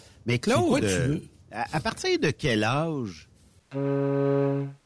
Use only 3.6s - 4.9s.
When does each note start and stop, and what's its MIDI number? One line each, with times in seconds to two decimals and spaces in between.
3.74 4.70 49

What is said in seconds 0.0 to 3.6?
Mais Claude, quoi tu euh, veux? à, à partir de quel âge,